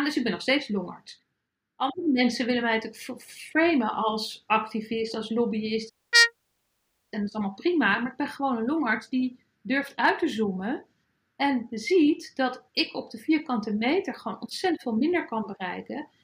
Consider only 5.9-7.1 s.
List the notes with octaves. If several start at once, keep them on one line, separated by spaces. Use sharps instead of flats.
A#4